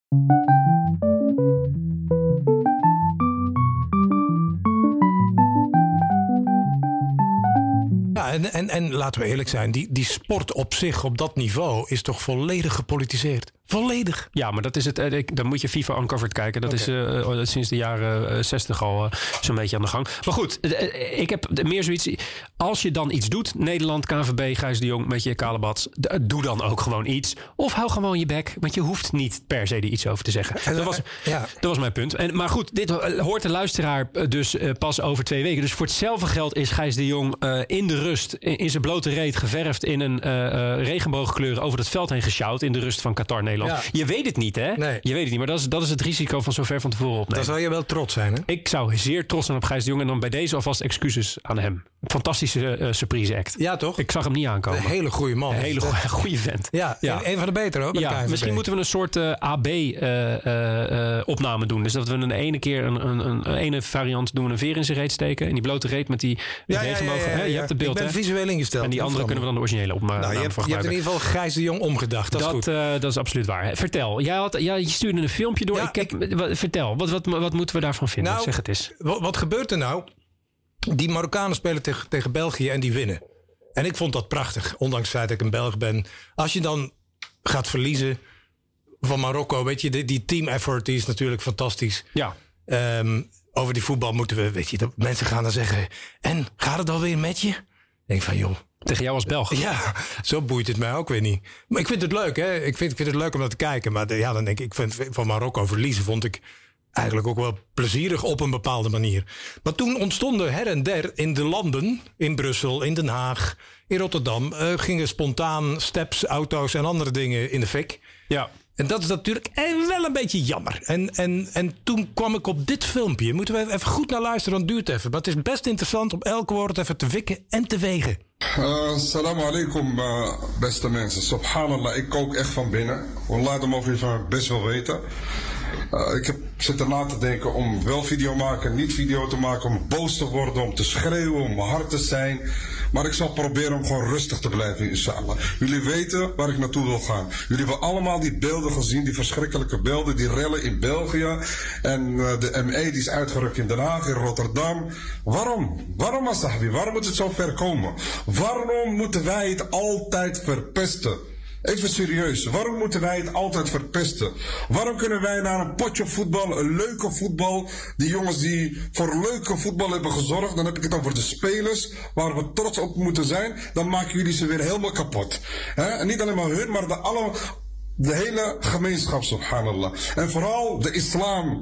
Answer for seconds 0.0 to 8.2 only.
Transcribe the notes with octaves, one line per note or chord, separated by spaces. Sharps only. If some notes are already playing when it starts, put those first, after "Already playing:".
C#3
D4 F#5
C#3 G5
E3
F#2
A3 D5
C#4
C#3 B4
E2
E3
E2
E3 B4
C#3
B3 A4
D4 G5
E3 A5
F#2
B3 D6
F#2
B2 C#6
E2
G3 D6
D4 D6
E3
F#2
A3 C#6
D4
F#3 B5
A2
B3 A5
D4
E3 G5
G2
G5
G3 F#5
B3
G3 G5
C#3
D4 G5
C#3
G3 A5
A2
F#5
C#4 G5
A2
F#3